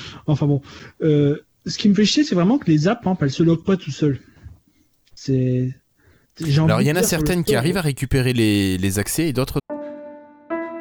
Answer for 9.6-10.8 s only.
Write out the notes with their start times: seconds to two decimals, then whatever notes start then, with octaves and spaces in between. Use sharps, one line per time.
9.70 D4
10.50 E4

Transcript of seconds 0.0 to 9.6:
Enfin bon. Euh, ce qui me fait chier, c'est vraiment que les apps, hein, elles se loguent pas tout seules. C'est. Alors il y en a certaines qui arrivent à récupérer les, les accès et d'autres